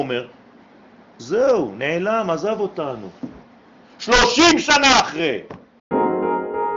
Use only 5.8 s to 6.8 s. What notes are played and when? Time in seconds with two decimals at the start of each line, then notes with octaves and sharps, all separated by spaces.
5.91 F#3 A3 C4 D#4 G#4 A#4
6.22 G#4 A#4
6.54 G#4 A#4